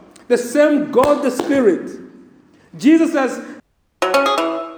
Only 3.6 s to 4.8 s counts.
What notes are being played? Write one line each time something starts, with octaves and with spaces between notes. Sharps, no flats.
F#3
C#4
G#4
E3